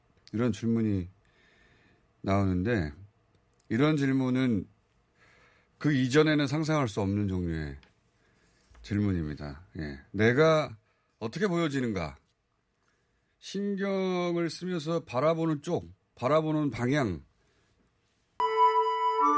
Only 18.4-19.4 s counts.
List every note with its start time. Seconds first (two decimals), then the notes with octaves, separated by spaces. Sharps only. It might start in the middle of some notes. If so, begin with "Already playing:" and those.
Already playing: A4 B5
18.77 A4 B5
19.20 D4 D6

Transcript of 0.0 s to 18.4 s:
이런 질문이 나오는데 이런 질문은 그 이전에는 상상할 수 없는 종류의 질문입니다. 예. 내가 어떻게 보여지는가? 신경을 쓰면서 바라보는 쪽, 바라보는 방향,